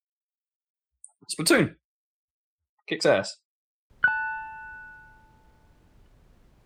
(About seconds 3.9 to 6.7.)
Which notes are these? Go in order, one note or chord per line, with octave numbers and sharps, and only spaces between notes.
A5 F#6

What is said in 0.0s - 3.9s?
Splatoon kicks ass.